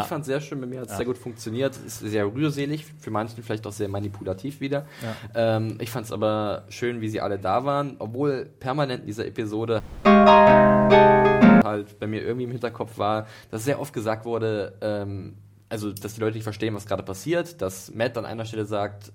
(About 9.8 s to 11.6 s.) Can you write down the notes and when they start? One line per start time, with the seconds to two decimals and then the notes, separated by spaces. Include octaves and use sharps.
10.05 G#3 G4 D#5 F5 C#6
10.26 D#5 G#5 A#5 C6 D#6
10.47 C3 D#4
10.90 G4 G#4 D#5 F#5 G#5 A5
11.25 G#4
11.41 F3 F#3 G#3 A#3 C4 C#4